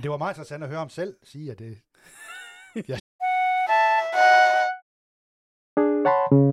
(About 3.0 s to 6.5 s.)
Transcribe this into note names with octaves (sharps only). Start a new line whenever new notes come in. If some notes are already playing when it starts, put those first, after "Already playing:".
F#5
E5 A5
D#5 F#5
D4 G#4
C#5 F#5 A5 B5 C6
C#3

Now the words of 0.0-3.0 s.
det var meget interessant at høre ham selv sige, at det, jeg